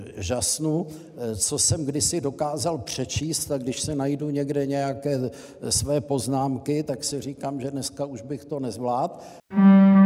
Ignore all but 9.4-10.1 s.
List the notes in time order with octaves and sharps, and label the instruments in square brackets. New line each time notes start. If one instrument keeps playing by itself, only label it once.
[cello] G3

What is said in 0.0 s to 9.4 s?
žasnu, eh, co jsem kdysi dokázal přečíst, tak když se najdu někde nějaké své poznámky, tak si říkám, že dneska už bych to nezvládl,